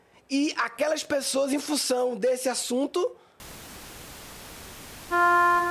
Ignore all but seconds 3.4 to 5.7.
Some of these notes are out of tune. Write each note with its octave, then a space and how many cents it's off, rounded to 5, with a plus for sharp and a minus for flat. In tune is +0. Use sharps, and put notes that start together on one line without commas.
F4 +0